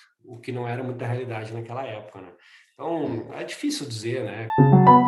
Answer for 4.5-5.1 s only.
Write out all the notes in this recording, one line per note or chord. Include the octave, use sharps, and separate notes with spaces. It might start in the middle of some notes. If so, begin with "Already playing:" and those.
Already playing: A5
C#3
F#3
B3 B5